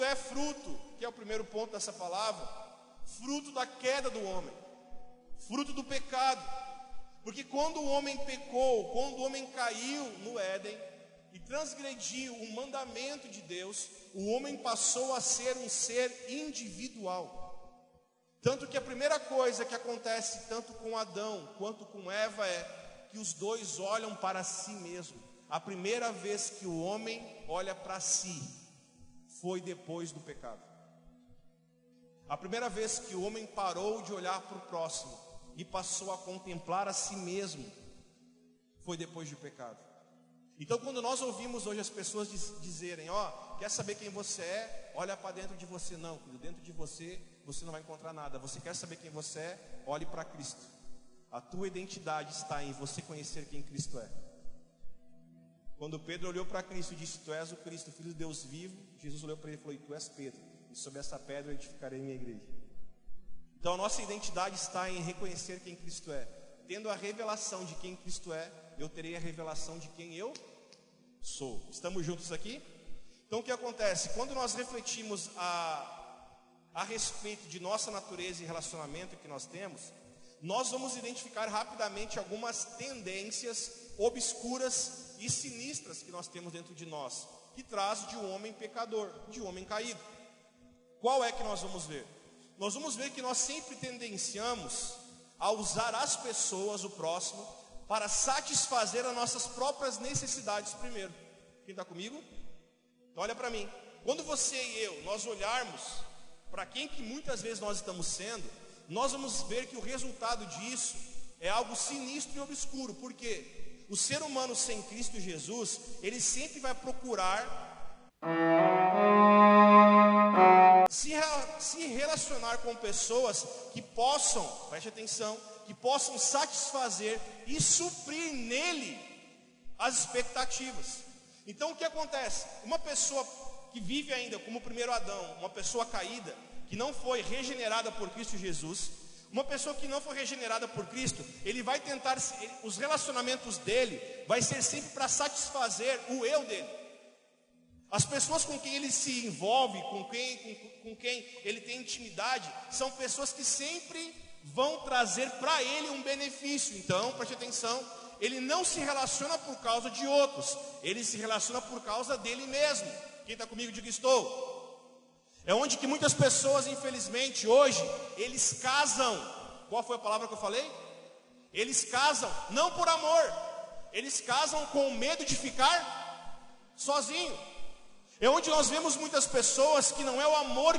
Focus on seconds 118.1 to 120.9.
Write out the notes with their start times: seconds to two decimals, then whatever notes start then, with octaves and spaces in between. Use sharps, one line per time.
118.24 E3
118.59 F#3
118.95 G#3
120.34 F#3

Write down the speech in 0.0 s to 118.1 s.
é fruto, que é o primeiro ponto dessa palavra, fruto da queda do homem, fruto do pecado. Porque quando o homem pecou, quando o homem caiu no Éden e transgrediu o mandamento de Deus, o homem passou a ser um ser individual. Tanto que a primeira coisa que acontece tanto com Adão quanto com Eva é que os dois olham para si mesmo. A primeira vez que o homem olha para si, foi depois do pecado. A primeira vez que o homem parou de olhar para o próximo e passou a contemplar a si mesmo foi depois do pecado. Então, quando nós ouvimos hoje as pessoas dizerem: Ó, oh, quer saber quem você é? Olha para dentro de você. Não, dentro de você você não vai encontrar nada. Você quer saber quem você é? Olhe para Cristo. A tua identidade está em você conhecer quem Cristo é. Quando Pedro olhou para Cristo e disse: Tu és o Cristo, filho de Deus vivo, Jesus olhou para ele e falou: Tu és Pedro, e sobre essa pedra eu edificarei minha igreja. Então a nossa identidade está em reconhecer quem Cristo é. Tendo a revelação de quem Cristo é, eu terei a revelação de quem eu sou. Estamos juntos aqui? Então o que acontece? Quando nós refletimos a, a respeito de nossa natureza e relacionamento que nós temos, nós vamos identificar rapidamente algumas tendências obscuras e sinistras que nós temos dentro de nós, que traz de um homem pecador, de um homem caído. Qual é que nós vamos ver? Nós vamos ver que nós sempre tendenciamos a usar as pessoas, o próximo, para satisfazer as nossas próprias necessidades primeiro. Quem está comigo? Então olha para mim. Quando você e eu, nós olharmos para quem que muitas vezes nós estamos sendo, nós vamos ver que o resultado disso é algo sinistro e obscuro. Por quê? O ser humano sem Cristo Jesus, ele sempre vai procurar